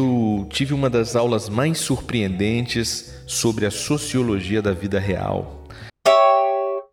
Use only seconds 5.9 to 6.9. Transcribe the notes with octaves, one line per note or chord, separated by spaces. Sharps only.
G4 C#5 E5